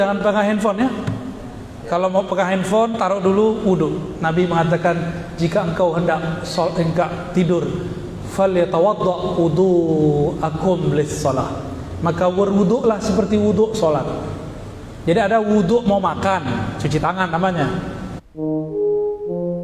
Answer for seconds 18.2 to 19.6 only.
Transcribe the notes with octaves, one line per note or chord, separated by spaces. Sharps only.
D#3
G#4
F3